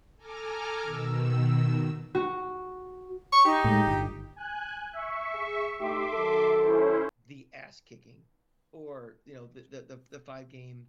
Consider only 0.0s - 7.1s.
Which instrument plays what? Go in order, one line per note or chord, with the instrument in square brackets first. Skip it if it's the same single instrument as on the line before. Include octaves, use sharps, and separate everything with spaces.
[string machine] A4 G#5 A#5 D6 F6
B2 D#3 E6
[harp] F#4
[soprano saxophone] C#6
[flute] D#4 [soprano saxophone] G4
[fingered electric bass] A2 G#3
G1
[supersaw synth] G#5 F#6
E5 C#6
[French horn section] G#4
[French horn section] A3 D#4 G4 [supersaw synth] E5 C6 D6
[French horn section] D#3 F#3 A4
[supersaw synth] C#4 E4 C5